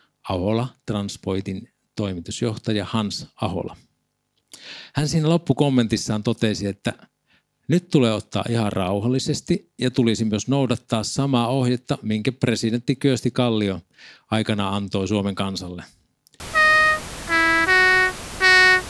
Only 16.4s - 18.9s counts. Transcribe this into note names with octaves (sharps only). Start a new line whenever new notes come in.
D#5
E4
F#4
F#4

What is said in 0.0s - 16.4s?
Ahola Transpoitin toimitusjohtaja Hans Ahola. Hän siinä loppukommentissaan totesi, että nyt tulee ottaa ihan rauhallisesti ja tulisi myös noudattaa samaa ohjetta, minkä presidentti Kyösti Kallio aikana antoi Suomen kansalle.